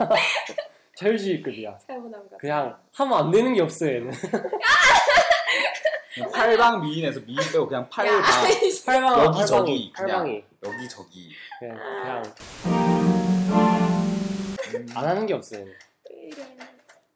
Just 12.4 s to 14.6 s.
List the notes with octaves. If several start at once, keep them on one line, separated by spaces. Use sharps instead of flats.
F3 G3 A#3 D#4 G4 A#4
F3
F3
F#3
F#3
F3 G3 A3 D4 F4